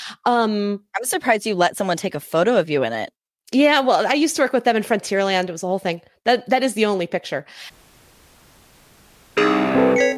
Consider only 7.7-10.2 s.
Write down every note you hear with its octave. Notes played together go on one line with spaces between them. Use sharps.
C2 D#4 G#4
C4 A4 B4
C#5 B6 C#7